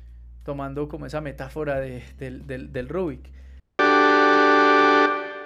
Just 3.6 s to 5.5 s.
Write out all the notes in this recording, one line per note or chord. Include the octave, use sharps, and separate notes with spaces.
D4 F#4 G4 A4 D5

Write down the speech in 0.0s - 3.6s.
tomando como esa metáfora del, Rubik.